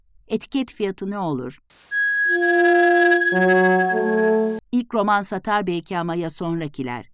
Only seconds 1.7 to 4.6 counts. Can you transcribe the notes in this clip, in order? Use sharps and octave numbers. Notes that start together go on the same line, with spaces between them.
G#6
F4
F#3
A3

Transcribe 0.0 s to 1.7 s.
Etiket fiyatı ne olur?